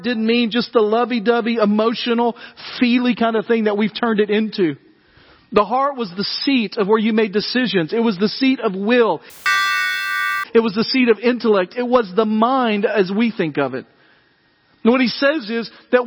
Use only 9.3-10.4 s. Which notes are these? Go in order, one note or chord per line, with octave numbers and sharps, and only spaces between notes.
D6 F#6 G6 A#6 B6 C#7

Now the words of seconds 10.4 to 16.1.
It was the seat of intellect. It was the mind as we think of it. And what he says is that